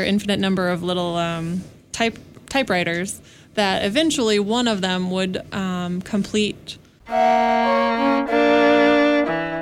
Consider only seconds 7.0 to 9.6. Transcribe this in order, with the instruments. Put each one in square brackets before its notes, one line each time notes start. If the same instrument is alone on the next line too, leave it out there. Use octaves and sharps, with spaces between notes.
[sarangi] A#3 [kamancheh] E5 F#5
[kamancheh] C#5
C#4
[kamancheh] A#3 [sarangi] D4
[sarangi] E3